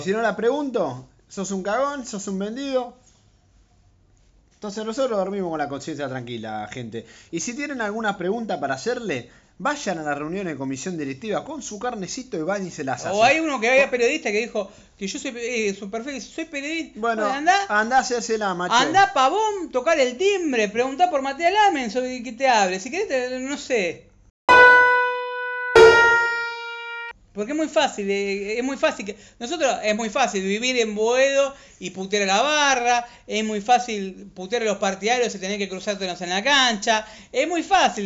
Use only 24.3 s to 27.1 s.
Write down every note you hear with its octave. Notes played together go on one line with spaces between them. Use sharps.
B4 B5
A#4 A#5